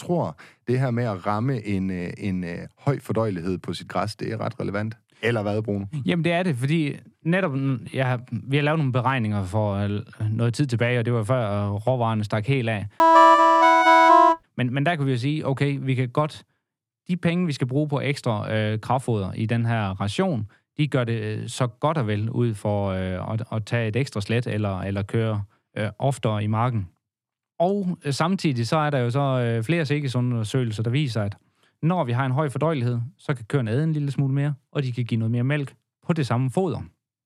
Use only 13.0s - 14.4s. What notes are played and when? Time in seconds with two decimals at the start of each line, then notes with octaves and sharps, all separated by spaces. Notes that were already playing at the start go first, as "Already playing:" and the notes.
Already playing: E4
13.15 D5
13.38 E4
13.62 F#5
13.85 E4
14.09 F4